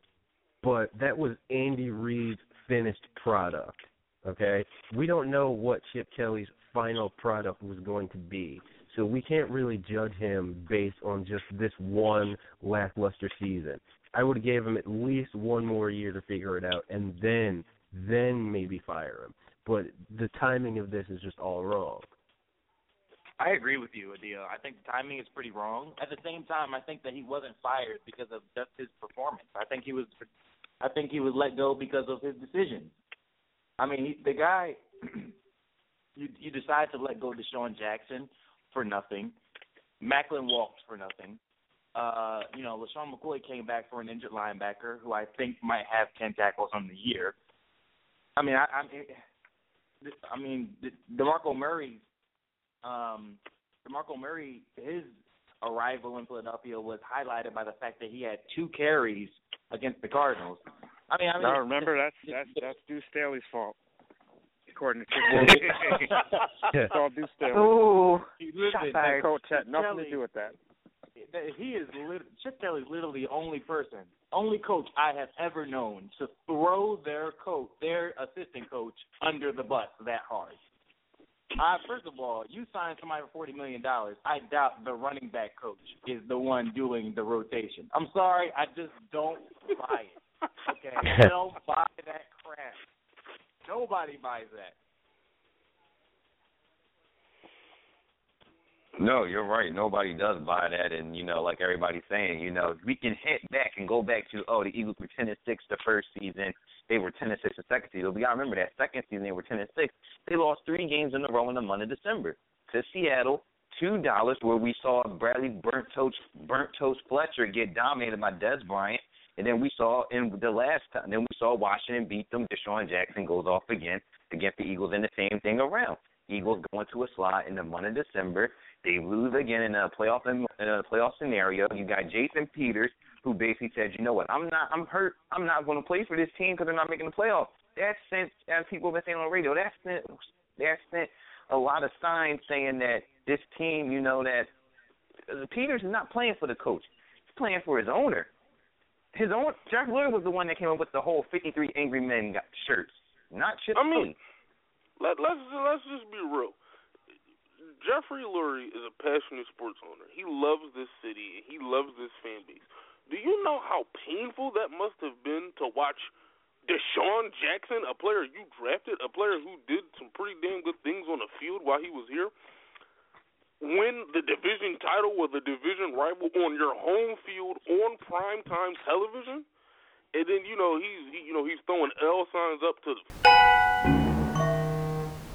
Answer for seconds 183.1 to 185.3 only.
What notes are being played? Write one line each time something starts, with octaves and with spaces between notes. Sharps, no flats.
B4 F#5 G#5 B5
D2 D3 D#3 C#4 F#4
D#3 E5 C#6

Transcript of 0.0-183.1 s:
but that was Andy Reid's finished product. Okay? We don't know what Chip Kelly's final product was going to be. So we can't really judge him based on just this one lackluster season. I would have gave him at least one more year to figure it out and then then maybe fire him. But the timing of this is just all wrong. I agree with you, Adia. I think the timing is pretty wrong. At the same time, I think that he wasn't fired because of just his performance. I think he was, I think he was let go because of his decisions. I mean, he, the guy, you you decide to let go DeSean Jackson for nothing. Maclin walked for nothing. Uh, you know, LeSean McCoy came back for an injured linebacker who I think might have ten tackles on the year. I mean, I, I mean, I mean, DeMarco Murray's um, DeMarco Murray, his arrival in Philadelphia was highlighted by the fact that he had two carries against the Cardinals. I mean, I mean, now remember that's that's that's Deuce Staley's fault, according to Chip. it's all Deuce Staley. Ooh, Listen, shots Head coach had nothing Kelly- to do with that. that he is lit- Chip Kelly's literally the only person, only coach I have ever known to throw their coach, their assistant coach, under the bus that hard. Uh, first of all, you signed somebody for forty million dollars. I doubt the running back coach is the one doing the rotation. I'm sorry, I just don't buy it. Okay, don't buy that crap. Nobody buys that. No, you're right. Nobody does buy that, and you know, like everybody's saying, you know, we can hit back and go back to oh, the Eagles were ten and six the first season, they were ten and six the second season. We gotta remember that second season they were ten and six. They lost three games in a row in the month of December to Seattle, to Dallas, where we saw Bradley Burnt Toast Burnt Toast Fletcher get dominated by Dez Bryant, and then we saw in the last time, then we saw Washington beat them. DeSean Jackson goes off again against the Eagles, and the same thing around. Eagles go into a slot in the month of December. They lose again in a playoff in, in a playoff scenario. You got Jason Peters, who basically said, "You know what? I'm not. I'm hurt. I'm not going to play for this team because they're not making the playoffs." That sent, as people have been saying on the radio, that sent that sent a lot of signs saying that this team, you know, that uh, Peters is not playing for the coach. He's playing for his owner. His own Jack Lurie was the one that came up with the whole 53 Angry Men shirts, not Chip I mean, Let let's let's just be real. Jeffrey Lurie is a passionate sports owner. He loves this city. And he loves this fan base. Do you know how painful that must have been to watch DeSean Jackson, a player you drafted, a player who did some pretty damn good things on the field while he was here, win the division title with a division rival on your home field on primetime television? And then you know he's he, you know he's throwing L signs up to the